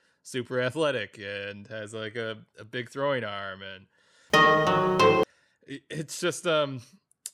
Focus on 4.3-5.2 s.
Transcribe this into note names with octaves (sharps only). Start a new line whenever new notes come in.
D#3 D#5
F#3
A2 C5